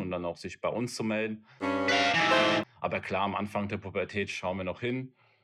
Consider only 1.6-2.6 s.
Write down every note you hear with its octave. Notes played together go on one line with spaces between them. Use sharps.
G2 C#4
B4 F5
G#2 E3
A3 C5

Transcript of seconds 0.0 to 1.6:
und dann auch sich bei uns zu melden.